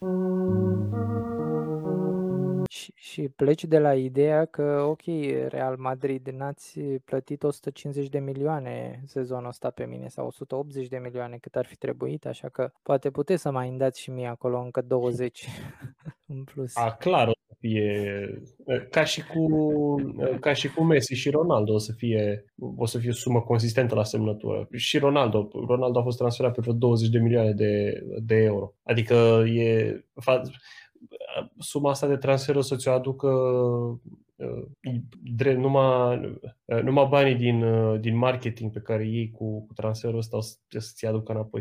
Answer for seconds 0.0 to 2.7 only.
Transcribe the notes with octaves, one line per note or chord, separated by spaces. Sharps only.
F#3
G#2
A#3
D#3
F#3
C#3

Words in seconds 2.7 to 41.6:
Și, și pleci de la ideea că, ok, Real Madrid, n-ați plătit 150 de milioane sezonul ăsta pe mine sau 180 de milioane cât ar fi trebuit, așa că poate puteți să mai îndați și mie acolo încă 20 în plus. A, clar, fie ca și cu ca și cu Messi și Ronaldo o să fie o să fie o sumă consistentă la semnătură. Și Ronaldo, Ronaldo a fost transferat pe vreo 20 de milioane de, de euro. Adică e suma asta de transfer o să ți-o aducă numai, numai banii din, din marketing pe care ei cu, cu transferul ăsta o să, să-ți aducă înapoi.